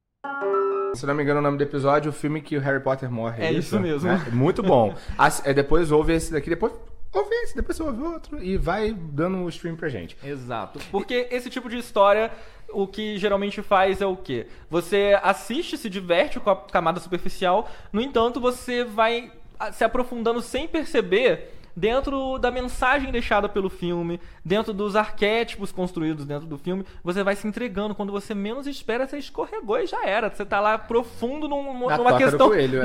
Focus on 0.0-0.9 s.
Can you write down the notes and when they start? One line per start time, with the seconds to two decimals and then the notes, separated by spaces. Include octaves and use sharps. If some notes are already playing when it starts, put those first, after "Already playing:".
0.24 C#4
0.41 G3
0.53 E6
0.72 D#6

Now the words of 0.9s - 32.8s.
Se não me engano, o nome do episódio é o filme que o Harry Potter morre. É isso mesmo. É muito bom. As- é, depois ouve esse daqui, depois ouve esse, depois você ouve outro e vai dando o stream pra gente. Exato. Porque esse tipo de história, o que geralmente faz é o quê? Você assiste, se diverte com a camada superficial, no entanto, você vai se aprofundando sem perceber dentro da mensagem deixada pelo filme, dentro dos arquétipos construídos dentro do filme, você vai se entregando. Quando você menos espera, você escorregou e já era. Você tá lá profundo num, numa, questão, coelho, é.